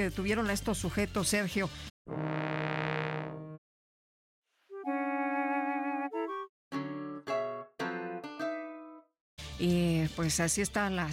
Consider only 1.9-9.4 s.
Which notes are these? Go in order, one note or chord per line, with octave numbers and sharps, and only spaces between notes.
C2 D#3
G4
C#4 D4 F#5 G#5
E4 A4 A#5
G4 C#6
D3 F#3 C#4
B2 G#4 C#5 E5
F3 F#3 C4 F4 A4 B4
D4
D#4 B4 E5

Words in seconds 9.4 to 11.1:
Y pues así está la